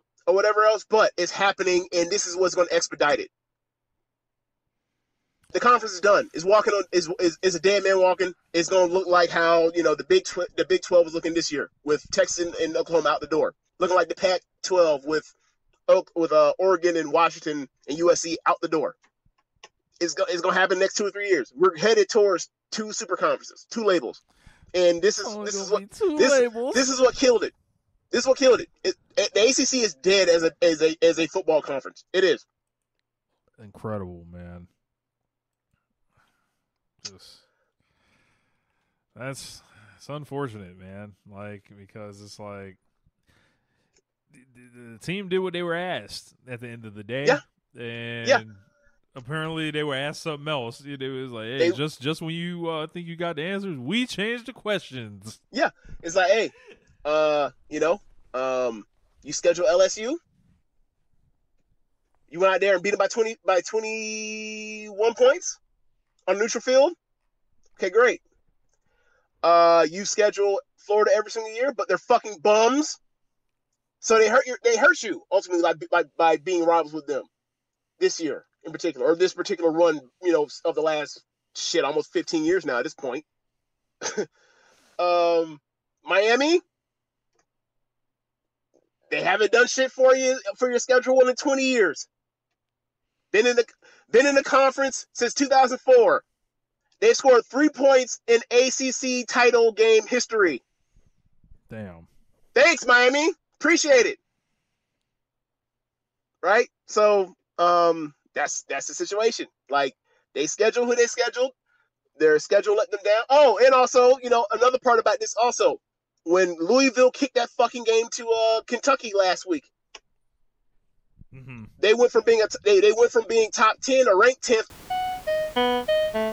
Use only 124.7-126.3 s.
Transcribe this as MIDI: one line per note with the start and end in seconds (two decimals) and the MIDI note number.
124.90 125.15 78
125.27 125.46 75
125.56 125.79 59
125.88 126.08 75
126.14 126.30 57